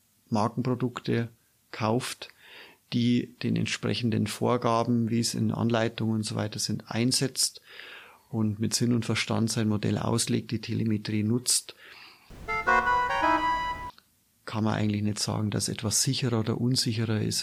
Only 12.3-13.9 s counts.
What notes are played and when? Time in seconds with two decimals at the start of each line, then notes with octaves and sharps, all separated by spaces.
12.48 A4 F5
12.67 A#3 F#4 B4 C5
12.86 B4 B5
13.09 C#5 G5 A#5
13.22 D#4 E4 G#5 B5
13.37 B5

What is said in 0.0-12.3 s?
Markenprodukte kauft, die den entsprechenden Vorgaben, wie es in Anleitungen und so weiter sind, einsetzt und mit Sinn und Verstand sein Modell auslegt, die Telemetrie nutzt,